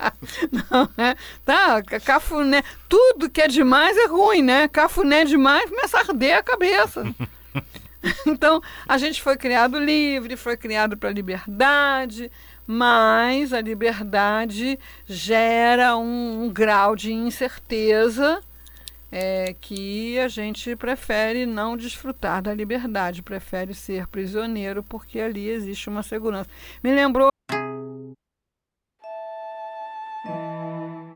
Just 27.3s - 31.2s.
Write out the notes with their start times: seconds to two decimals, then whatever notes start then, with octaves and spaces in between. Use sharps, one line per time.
27.49 C3 G#4
29.04 E5 A5
30.26 E3 D#5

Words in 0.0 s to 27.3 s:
Não, é? Tá, ca- cafuné. Tudo que é demais é ruim, né? Cafuné demais começa a arder a cabeça. então, a gente foi criado livre, foi criado para liberdade, mas a liberdade gera um, um grau de incerteza é que a gente prefere não desfrutar da liberdade, prefere ser prisioneiro porque ali existe uma segurança. Me lembrou